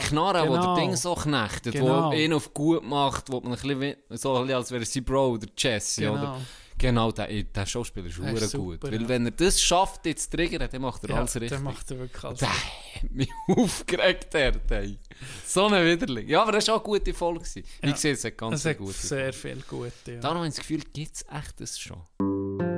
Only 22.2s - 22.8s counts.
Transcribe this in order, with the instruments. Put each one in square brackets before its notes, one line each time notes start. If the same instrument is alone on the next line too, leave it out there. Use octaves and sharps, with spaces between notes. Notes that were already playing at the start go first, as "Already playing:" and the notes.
Already playing: [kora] G2
F3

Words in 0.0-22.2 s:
Knarre, wo genau. der Ding so knechtet, Genau. wo ihn auf gut macht, wo man ein bisschen, so ein bisschen als wäre sein Bro oder Jesse, Genau. oder? Genau, der, der Schauspieler ist ist super, gut. Weil ja. wenn er das schafft, jetzt zu triggern, dann macht er Ja, alles der richtig. macht er wirklich alles Der hat mich aufgeregt, der, der. So ein Widerling. Ja, aber das war auch eine gute Folge. Ja. es hat ganz Es hat viele gute sehr viel Gute, ja. Darum habe ich das Gefühl, gibt es echt das schon?